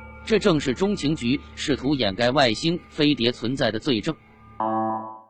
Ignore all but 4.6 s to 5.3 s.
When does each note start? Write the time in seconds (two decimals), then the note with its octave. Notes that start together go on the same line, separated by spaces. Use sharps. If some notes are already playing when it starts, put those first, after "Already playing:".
Already playing: A2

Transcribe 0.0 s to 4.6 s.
这正是中情局试图掩盖外星飞碟存在的罪证。